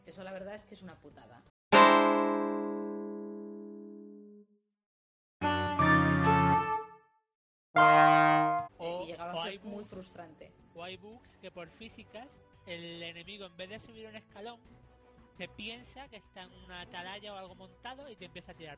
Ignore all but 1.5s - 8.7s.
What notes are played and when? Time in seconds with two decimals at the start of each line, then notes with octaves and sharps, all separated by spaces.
1.72 G#3 D4 E4 C5 G5 A#5
5.42 F#2 D4
5.79 F2 C#3 D#4 D6 A6
6.23 A4
7.76 D#3 F5 C6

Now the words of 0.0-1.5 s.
Eso la verdad es que es una putada.